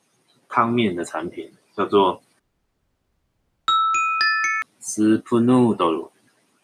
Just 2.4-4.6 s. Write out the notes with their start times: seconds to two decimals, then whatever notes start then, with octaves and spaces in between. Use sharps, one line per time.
3.68 E6
3.94 D#7
4.21 A6
4.44 C#7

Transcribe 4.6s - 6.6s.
soup noodle。